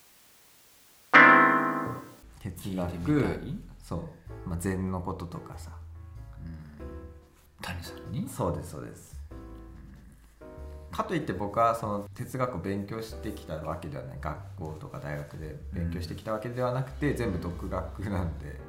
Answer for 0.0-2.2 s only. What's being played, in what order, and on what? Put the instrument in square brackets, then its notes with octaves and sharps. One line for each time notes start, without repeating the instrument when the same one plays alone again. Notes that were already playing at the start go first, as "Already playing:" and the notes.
[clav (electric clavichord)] D#3 G#3 B3 C4 D4 E4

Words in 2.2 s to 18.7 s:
哲学いそう、まあ、禅のこととかさ。谷さんに？そうですそうです。かといって僕はその哲学を勉強してきたわけではない。学校とか大学で勉強してきたわけではなくて、全部独学なんで。